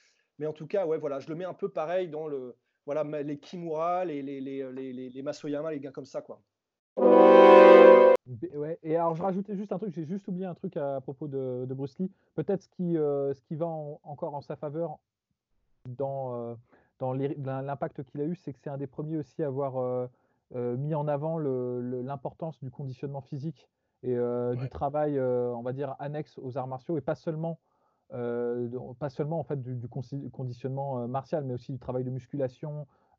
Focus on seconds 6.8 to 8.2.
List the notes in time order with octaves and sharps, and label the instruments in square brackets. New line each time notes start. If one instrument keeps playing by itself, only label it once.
[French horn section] G3 B3 E4 F#4 B4 C5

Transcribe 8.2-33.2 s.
Ouais, et alors je rajoutais juste un truc, j'ai juste oublié un truc à, propos de, de, Bruce Lee. Peut-être ce qui, euh, ce qui va encore en sa faveur dans, euh, dans l'impact qu'il a eu, c'est que c'est un des premiers aussi à avoir euh, mis en avant l'importance du conditionnement physique et du travail, on va dire, annexe aux arts martiaux et pas seulement, pas seulement en fait du, du conditionnement martial, mais aussi du travail de musculation, euh,